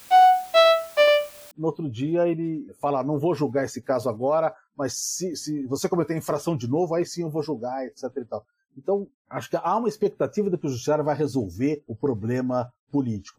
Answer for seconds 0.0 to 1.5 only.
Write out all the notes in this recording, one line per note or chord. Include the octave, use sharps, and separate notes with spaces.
F#5
E5
D5